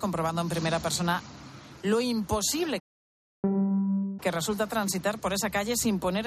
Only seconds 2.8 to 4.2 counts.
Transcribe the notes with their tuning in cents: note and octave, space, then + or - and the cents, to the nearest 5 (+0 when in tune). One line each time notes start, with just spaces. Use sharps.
G3 -5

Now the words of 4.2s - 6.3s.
que resulta transitar por esa calle sin poner